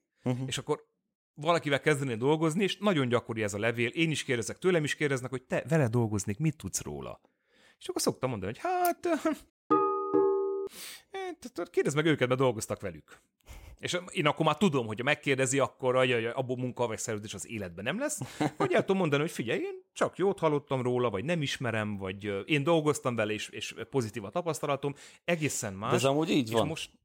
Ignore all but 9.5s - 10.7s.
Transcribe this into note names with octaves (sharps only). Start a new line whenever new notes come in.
D#4 G4 A#4 D#6
D#4 G4 A#4